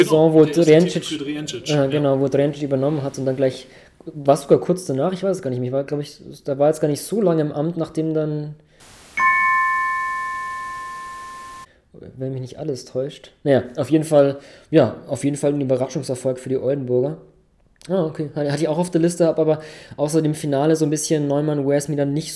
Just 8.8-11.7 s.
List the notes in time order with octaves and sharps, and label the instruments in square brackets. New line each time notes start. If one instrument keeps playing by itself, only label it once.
[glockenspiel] C6 A6 C#7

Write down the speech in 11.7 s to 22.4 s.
wenn mich nicht alles täuscht. Naja, auf jeden Fall, ja, auf jeden Fall ein Überraschungserfolg für die Oldenburger. Ah, okay. Hatte ich auch auf der Liste, habe aber außer dem Finale so ein bisschen Neumann Ware ist mir dann nicht